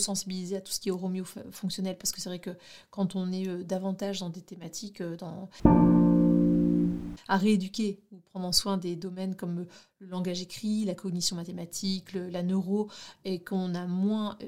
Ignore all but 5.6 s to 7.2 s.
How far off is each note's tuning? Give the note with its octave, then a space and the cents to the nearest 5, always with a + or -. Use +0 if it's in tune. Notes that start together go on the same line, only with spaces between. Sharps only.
F3 +0 A#3 +0 D4 +0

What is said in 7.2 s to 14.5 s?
à rééduquer ou prendre en soin des domaines comme le langage écrit, la cognition mathématique, la neuro et qu'on a moins